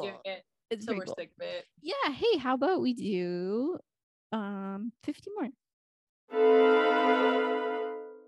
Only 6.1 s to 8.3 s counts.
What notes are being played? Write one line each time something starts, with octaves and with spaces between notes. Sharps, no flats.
C4 D#4 A4 B4 F5 B5